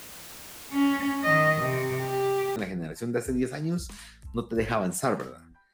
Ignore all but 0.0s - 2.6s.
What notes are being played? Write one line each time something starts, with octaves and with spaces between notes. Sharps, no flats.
C#4
D#3 D#5
C3
G4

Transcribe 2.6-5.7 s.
en la generación de hace 10 años, no te deja avanzar, ¿verdad?